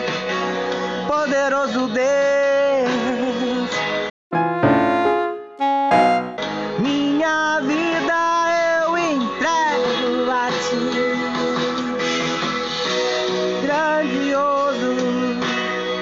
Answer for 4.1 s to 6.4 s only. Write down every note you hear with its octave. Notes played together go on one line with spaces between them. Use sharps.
E3 F4 G#5
A2 C#4 D4
G#4
C#4
B1 D#5 F5 G#5